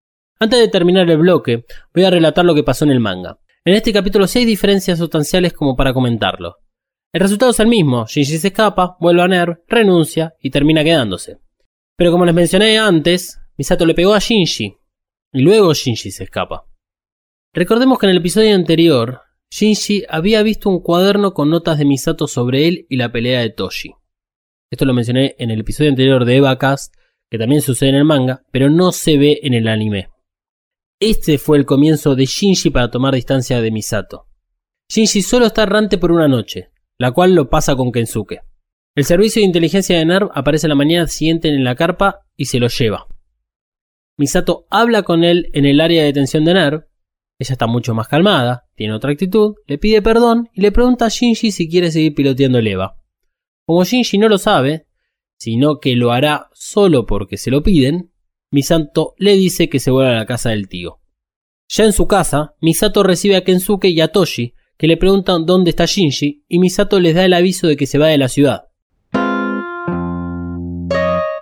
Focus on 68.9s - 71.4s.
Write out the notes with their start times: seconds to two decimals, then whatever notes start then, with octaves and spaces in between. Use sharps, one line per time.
69.14 G#3 C4 F4 B4
69.88 F2 F3
70.91 C#5 D#5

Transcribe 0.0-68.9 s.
Antes de terminar el bloque, voy a relatar lo que pasó en el manga. En este capítulo sí hay diferencias sustanciales como para comentarlo. El resultado es el mismo, Shinji se escapa, vuelve a Nerv, renuncia y termina quedándose. Pero como les mencioné antes, Misato le pegó a Shinji, y luego Shinji se escapa. Recordemos que en el episodio anterior, Shinji había visto un cuaderno con notas de Misato sobre él y la pelea de Toshi. Esto lo mencioné en el episodio anterior de Eva Cast, que también sucede en el manga, pero no se ve en el anime. Este fue el comienzo de Shinji para tomar distancia de Misato. Shinji solo está errante por una noche, la cual lo pasa con Kensuke. El servicio de inteligencia de NERV aparece la mañana siguiente en la carpa y se lo lleva. Misato habla con él en el área de detención de NERV. Ella está mucho más calmada, tiene otra actitud, le pide perdón y le pregunta a Shinji si quiere seguir piloteando el EVA. Como Shinji no lo sabe, sino que lo hará solo porque se lo piden, Misato le dice que se vuelva a la casa del tío. Ya en su casa, Misato recibe a Kensuke y a Toshi, que le preguntan dónde está Shinji, y Misato les da el aviso de que se va de la ciudad.